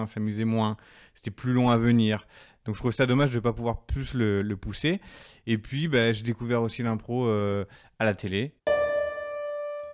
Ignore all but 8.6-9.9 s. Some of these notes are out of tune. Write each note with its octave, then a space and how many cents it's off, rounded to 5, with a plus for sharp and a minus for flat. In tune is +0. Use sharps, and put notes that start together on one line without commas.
D5 -5